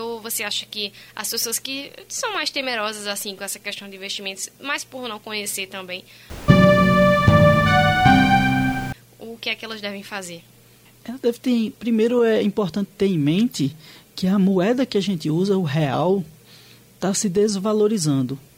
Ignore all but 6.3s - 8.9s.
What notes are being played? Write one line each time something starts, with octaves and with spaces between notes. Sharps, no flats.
D2 C3 F#3 A#3 D5
G2 D#3 A3
F#5
C3 G3 C4 G5